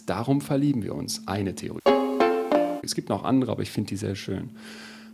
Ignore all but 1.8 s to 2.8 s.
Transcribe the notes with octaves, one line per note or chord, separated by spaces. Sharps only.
C4 G#4 C#5
C4 F4 A4
F3 D4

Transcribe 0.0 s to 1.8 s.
Darum verlieben wir uns. Eine Theorie.